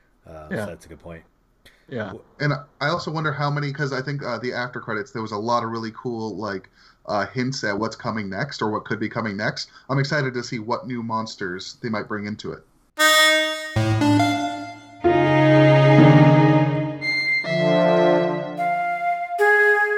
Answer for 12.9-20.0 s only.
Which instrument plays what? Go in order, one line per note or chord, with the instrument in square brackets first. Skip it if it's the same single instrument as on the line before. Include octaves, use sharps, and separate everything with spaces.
[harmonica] D#4
[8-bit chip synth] A2
D4
F5
[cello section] C#3 D#4 G#4 [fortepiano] F4
[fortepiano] D#3 D4
[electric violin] C7
[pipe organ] D3 F3 [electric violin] E5
[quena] F5
G#4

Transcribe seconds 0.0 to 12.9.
Uh, Yeah. So that's a good point. Yeah. And I also wonder how many, because I think uh, the after credits there was a lot of really cool like uh, hints at what's coming next or what could be coming next. I'm excited to see what new monsters they might bring into it.